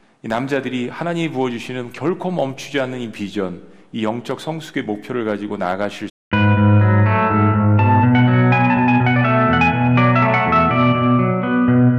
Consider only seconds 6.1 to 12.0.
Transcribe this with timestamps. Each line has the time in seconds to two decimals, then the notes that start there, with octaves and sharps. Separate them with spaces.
6.33 G#2 B4
6.57 G#2
6.81 F#3
7.06 A3
7.30 G#2
7.54 G#2
7.79 B2 A5
8.03 B2
8.15 F#5
8.28 F#3
8.52 B3 G#5
8.70 A5
8.76 B2
8.88 G#5
9.00 B2
9.06 F#5
9.16 D5
9.24 A3 E5
9.49 E2 F#5
9.61 G#5
9.73 B2
9.97 F#3 D5
10.16 E5
10.22 A3
10.34 F#5
10.46 E2
10.52 E5
10.70 B2 D5
10.95 B2
11.19 F#3
11.43 B3
11.68 B2